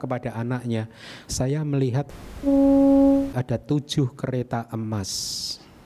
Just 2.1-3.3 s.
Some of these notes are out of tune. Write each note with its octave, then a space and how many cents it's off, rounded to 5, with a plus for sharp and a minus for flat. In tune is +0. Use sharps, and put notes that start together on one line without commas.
C#4 -15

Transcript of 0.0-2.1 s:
kepada anaknya, saya melihat